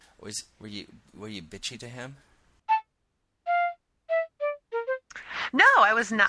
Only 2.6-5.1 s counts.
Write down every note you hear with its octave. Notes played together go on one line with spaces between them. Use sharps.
A5
F5
E5
D5
A#4
C5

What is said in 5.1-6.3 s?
No, I was not.